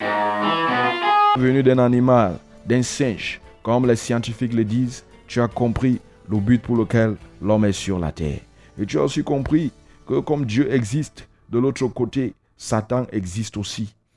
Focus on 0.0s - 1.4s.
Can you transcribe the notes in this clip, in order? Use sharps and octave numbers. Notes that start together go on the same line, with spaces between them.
G#2
E3
B2 B3
F4
G#4